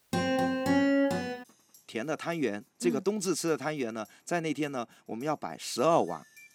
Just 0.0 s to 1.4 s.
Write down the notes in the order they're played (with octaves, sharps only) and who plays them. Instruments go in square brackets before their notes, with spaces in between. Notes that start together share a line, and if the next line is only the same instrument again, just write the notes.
[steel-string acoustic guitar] C4
C4
C#4
B3